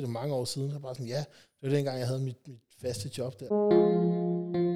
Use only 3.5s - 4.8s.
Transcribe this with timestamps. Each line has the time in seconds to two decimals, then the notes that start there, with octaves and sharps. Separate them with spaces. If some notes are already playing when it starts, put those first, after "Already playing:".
Already playing: G#3
3.71 F3 F4
4.54 F3 F4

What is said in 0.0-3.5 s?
det, det mange år siden. Var bare sådan, ja, det var dengang, jeg havde mit, mit faste job der.